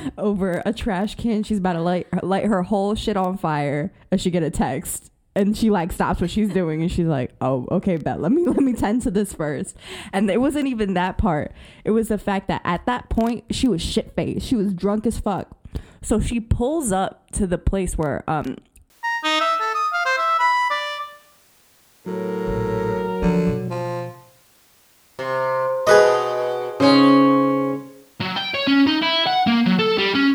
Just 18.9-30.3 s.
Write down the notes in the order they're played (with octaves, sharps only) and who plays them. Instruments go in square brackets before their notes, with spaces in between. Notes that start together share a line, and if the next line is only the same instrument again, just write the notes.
[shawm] A#5
D#4
E5
A4
D#6
F5
C5
E5
B5
D5
[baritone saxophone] A2 [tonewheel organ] F#3 [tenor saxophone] A#4
[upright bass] A1 A#2
[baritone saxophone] D3 [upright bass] F3
[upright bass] B2
[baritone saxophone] F3
[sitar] C3
[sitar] B2 [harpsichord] G#4 B4 D#5
[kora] C#3 D#4 [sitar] C#4 C5
[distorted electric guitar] F#3
G5
C#5
C#4
D#4
E4
F#5
A#3
F#3
A4
G3
C#4